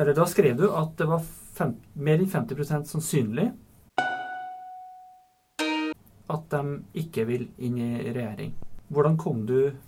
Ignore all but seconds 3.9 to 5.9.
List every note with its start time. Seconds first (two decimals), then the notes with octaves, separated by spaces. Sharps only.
3.98 F#5
5.59 D#4 A#4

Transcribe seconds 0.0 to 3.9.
da skrev du at det var fem, mer enn 50% sannsynlig